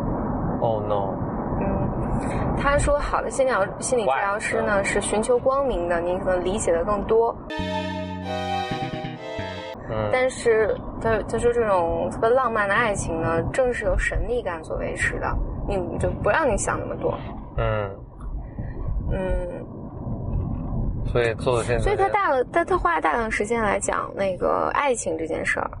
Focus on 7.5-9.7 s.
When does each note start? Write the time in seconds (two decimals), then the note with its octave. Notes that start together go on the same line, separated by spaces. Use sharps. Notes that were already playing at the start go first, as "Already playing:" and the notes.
Already playing: D#4 A4 D#5 A5
7.59 F#2
8.25 F#4 B4 D#5 G5
8.71 B2 D#3
8.82 C3 E3
8.93 B2 D#3
9.04 B2 D#3
9.15 D#4 A4 C5 E5
9.38 F#2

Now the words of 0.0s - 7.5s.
，Oh no，嗯，他说好的心理疗心理治疗师呢是寻求光明的，你可能理解的更多。